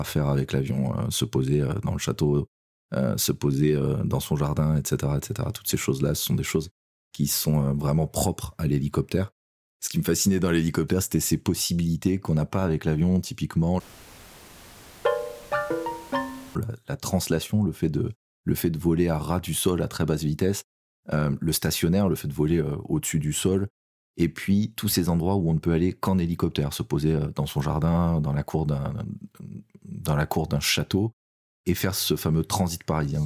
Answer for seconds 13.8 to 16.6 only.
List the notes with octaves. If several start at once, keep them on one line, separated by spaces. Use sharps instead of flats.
A#4 B4 C#5 D5 G#5 C6
D5 G#5 D6 F6 F#6 A6
E4 A#4 B4
A#5
C4 C#5 A#5 C6 A6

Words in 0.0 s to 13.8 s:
faire avec l'avion, euh, se poser euh, dans le château, euh, se poser dans son jardin, etc., etc. Toutes ces choses-là, ce sont des choses qui sont vraiment propres à l'hélicoptère. Ce qui me fascinait dans l'hélicoptère, c'était ces possibilités qu'on n'a pas avec l'avion, typiquement